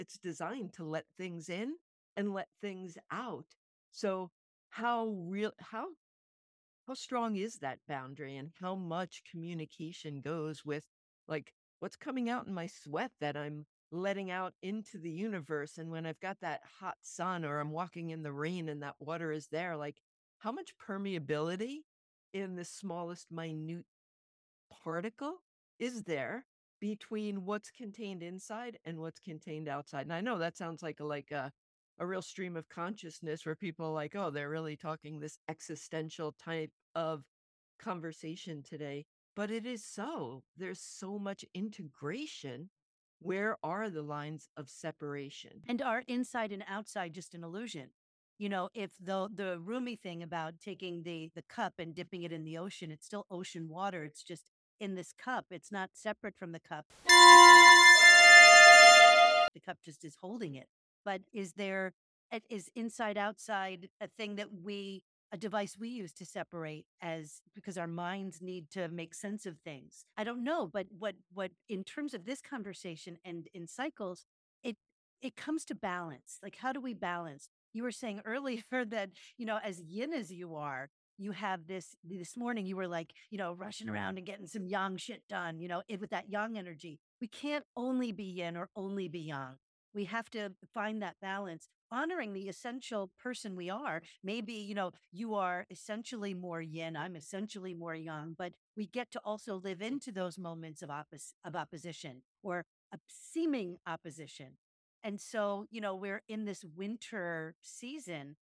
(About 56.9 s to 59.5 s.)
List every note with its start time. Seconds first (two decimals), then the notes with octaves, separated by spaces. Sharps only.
57.09 F4 B5 A6 C7
57.99 D#5 F5